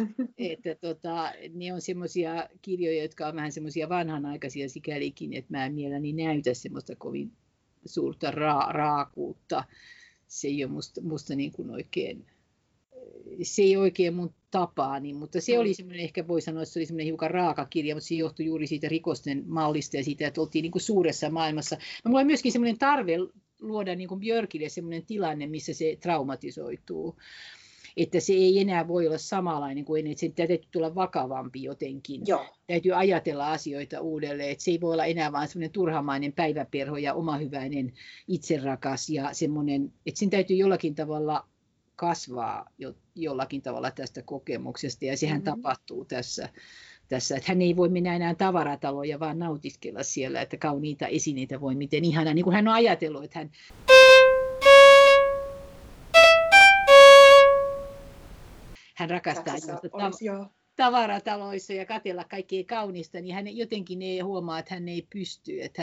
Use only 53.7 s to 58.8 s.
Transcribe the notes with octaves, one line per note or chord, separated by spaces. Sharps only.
C5
C#5
E5
G5
C#5